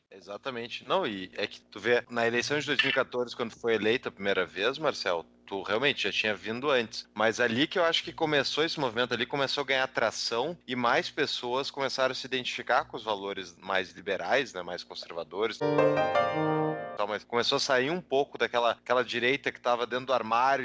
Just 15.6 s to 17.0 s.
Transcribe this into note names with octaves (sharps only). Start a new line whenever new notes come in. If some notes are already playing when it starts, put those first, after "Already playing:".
Already playing: D3 G4 A#4 D5
C5 D#5
D#5 G5
D5 F5
D#3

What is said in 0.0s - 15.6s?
Exatamente. Não, e é que tu vê, na eleição de 2014, quando foi eleita a primeira vez, Marcel, tu realmente já tinha vindo antes. Mas ali que eu acho que começou esse movimento ali, começou a ganhar tração e mais pessoas começaram a se identificar com os valores mais liberais, né, mais conservadores e